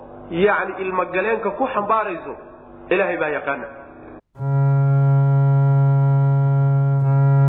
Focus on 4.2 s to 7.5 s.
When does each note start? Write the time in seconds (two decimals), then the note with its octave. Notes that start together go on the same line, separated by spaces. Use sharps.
4.39 C#3
7.04 C#3